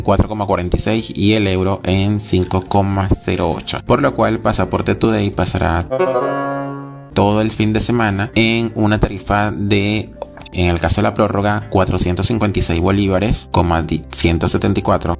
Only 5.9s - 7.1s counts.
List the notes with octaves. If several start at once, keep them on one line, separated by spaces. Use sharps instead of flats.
C3
F#3
C3
B2
C#3